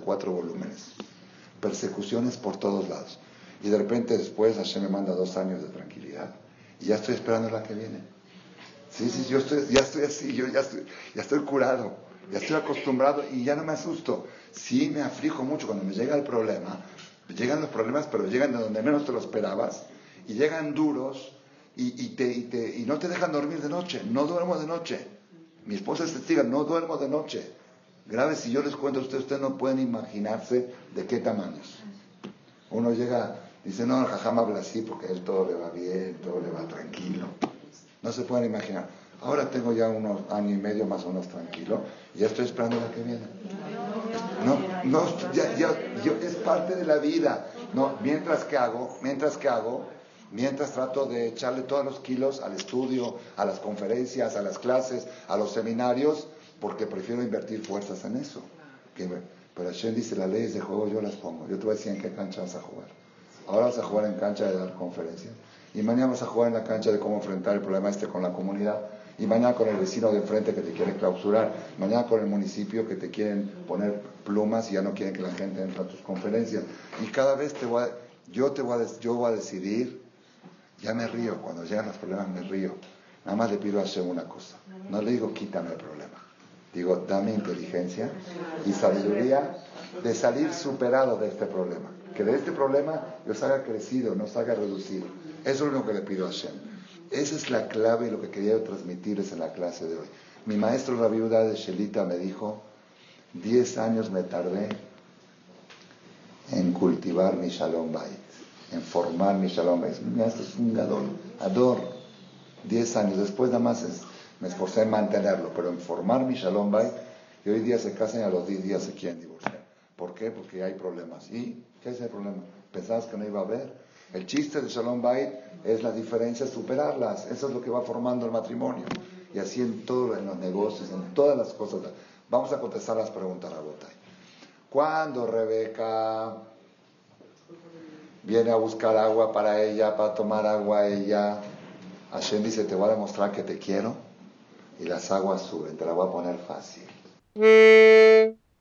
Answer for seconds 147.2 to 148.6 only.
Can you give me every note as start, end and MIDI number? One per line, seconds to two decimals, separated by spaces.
147.38 148.23 57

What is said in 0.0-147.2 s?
cuatro volúmenes. Persecuciones por todos lados. Y de repente después Hashem me manda dos años de tranquilidad. Y ya estoy esperando la que viene. Sí, sí, yo estoy, ya estoy así, yo ya estoy, ya estoy curado ya estoy acostumbrado y ya no me asusto. Sí me aflijo mucho cuando me llega el problema. Llegan los problemas, pero llegan de donde menos te lo esperabas y llegan duros y, te, y, no te dejan dormir de noche. No duermo de noche. Mi esposa es testiga, no duermo de noche. Grave, si yo les cuento a ustedes, ustedes no pueden imaginarse de qué tamaños. Uno llega, dice, no, jajam habla así porque él todo le va bien, todo le va tranquilo. No se pueden imaginar. Ahora tengo ya unos años y medio más o menos tranquilo y ya estoy esperando la que viene. No, no, ya, ya, yo, es parte de la vida. No, mientras que hago, mientras que hago, mientras trato de echarle todos los kilos al estudio, a las conferencias, a las clases, a los seminarios, porque prefiero invertir fuerzas en eso. Que, pero Hashem dice, las leyes de juego yo las pongo. Yo te voy a decir en qué cancha vas a jugar. Ahora vas a jugar en cancha de dar conferencias. Y mañana vas a jugar en la cancha de cómo enfrentar el problema este con la comunidad y mañana con el vecino de enfrente que te quiere clausurar, mañana con el municipio que te quieren poner plumas y ya no quieren que la gente entre a tus conferencias. Y cada vez te voy a, yo te voy a, yo voy a decidir, ya me río, cuando llegan los problemas me río. Nada más le pido a Hashem una cosa, no le digo quítame el problema, digo dame inteligencia y sabiduría de salir superado de este problema. Que de este problema yo salga crecido, no salga reducido. Eso es lo que le pido a Hashem. Esa es la clave y lo que quería transmitirles en la clase de hoy. Mi maestro, la viuda de Shelita, me dijo, 10 años me tardé en cultivar mi Shalom Bait, en formar mi Shalom Bait. Mi maestro es un gador, ador. 10 años después nada más me esforcé en mantenerlo, pero en formar mi Shalom Bait, y hoy día se casan y a los 10 días se quieren divorciar. ¿Por qué? Porque hay problemas. ¿Y qué es el problema? ¿Pensabas que no iba a haber? El chiste de Shalom Bait es las diferencias, superarlas. Eso es lo que va formando el matrimonio. Y así en todos en los negocios, en todas las cosas. Vamos a contestar las preguntas, Rabotay. Cuando Rebeca viene a buscar agua para ella, para tomar agua ella, Hashem dice, te voy a demostrar que te quiero y las aguas suben, te la voy a poner fácil.